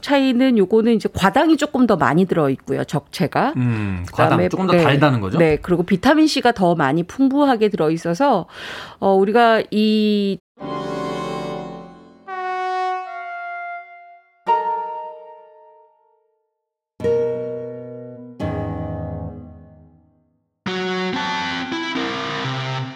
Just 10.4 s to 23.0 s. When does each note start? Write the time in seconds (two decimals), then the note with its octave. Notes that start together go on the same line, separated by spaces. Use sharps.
10.61 F1 D3 G3 C#4 F#4 C6
12.29 F#4
13.08 F5
14.47 A4 A#4 D#5 A#5
17.00 B2 A#4
18.40 E2 G#2 D#3 C#4
20.67 F#3 F#4
21.14 C4 A5
21.72 E4
21.95 C4 A#4
22.44 C3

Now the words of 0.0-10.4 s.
차이는 요거는 이제 과당이 조금 더 많이 들어 있고요. 적채가. 음, 과당 그다음에 조금 더 네, 달다는 거죠? 네, 그리고 비타민 C가 더 많이 풍부하게 들어 있어서 어 우리가 이